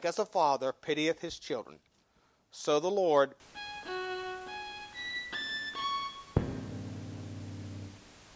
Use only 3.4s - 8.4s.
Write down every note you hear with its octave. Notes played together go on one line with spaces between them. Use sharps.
G#5
F#4
G#5
B6
A6
C#6
G2 A#2 D#3 C4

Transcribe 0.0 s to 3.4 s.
as a father pitieth his children, so the Lord